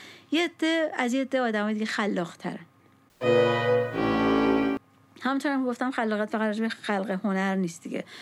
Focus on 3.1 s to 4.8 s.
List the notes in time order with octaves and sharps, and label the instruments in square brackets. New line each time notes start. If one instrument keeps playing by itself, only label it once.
[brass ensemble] A#2 C#3 B4 [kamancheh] D#5
[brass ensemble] A1 D3 [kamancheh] C#4 G4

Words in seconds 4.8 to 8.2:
همونطور هم گفتم خلاقیت فقط راجع خلق هنر نیست دیگه.